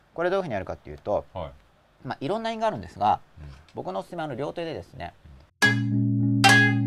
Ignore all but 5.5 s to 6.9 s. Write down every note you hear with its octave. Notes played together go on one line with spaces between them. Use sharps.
A#2 G#3 C#4 G#4
A#2 G#3 C#4
A#2 G#3 C#4
G4
A#2 G#3 C#4 G#4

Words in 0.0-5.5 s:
これどういうふうにやるかっていうと、はい。まあ、いろんな陰があるんですがうん。僕のおすすめはあの両手でですね